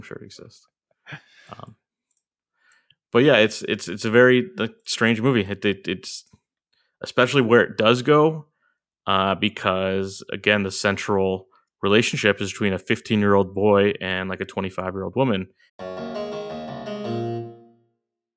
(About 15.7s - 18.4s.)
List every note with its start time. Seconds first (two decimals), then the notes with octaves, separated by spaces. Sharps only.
15.79 F#2
15.97 D#2
16.15 G#3
16.32 D#3
16.50 D#2
16.68 C2
16.86 G#3
17.04 A#2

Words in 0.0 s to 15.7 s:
sure it exists. Um, but yeah, it's it's it's a very like, strange movie. It, it, it's especially where it does go, uh, because again, the central relationship is between a 15 year old boy and like a 25 year old woman,